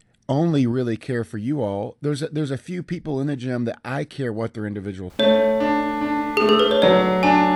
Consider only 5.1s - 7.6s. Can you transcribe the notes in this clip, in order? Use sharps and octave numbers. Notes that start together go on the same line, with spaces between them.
A3 C#5
D4
D4
A3 G#4
A4
B4
C#5
F#3 D5
D4 G#5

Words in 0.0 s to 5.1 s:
only really care for you all. There's a, there's a few people in the gym that I care what their individual